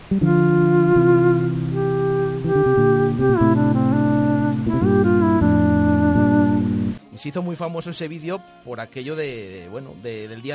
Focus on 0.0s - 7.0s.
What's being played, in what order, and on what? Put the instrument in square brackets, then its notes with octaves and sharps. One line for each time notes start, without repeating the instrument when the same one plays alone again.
[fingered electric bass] G3
[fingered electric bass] D3 F3 [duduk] F4
[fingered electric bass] C3 E3
[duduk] G4
[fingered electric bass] E3 [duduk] G4
[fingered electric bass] D3
C3
A#2 D3
[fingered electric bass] C3 [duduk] G4
[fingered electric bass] A#2
[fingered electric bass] A2 C3 [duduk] E4
[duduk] D4
C4
D4
[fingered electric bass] A#2 [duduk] E4
[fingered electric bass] C3
[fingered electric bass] G2 A#2 [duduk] G4
[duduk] F4
E4
[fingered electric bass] F2 A2 [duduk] D4
[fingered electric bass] G2 A#2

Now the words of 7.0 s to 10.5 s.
y se hizo muy famoso ese vídeo por aquello de, de, bueno de- del día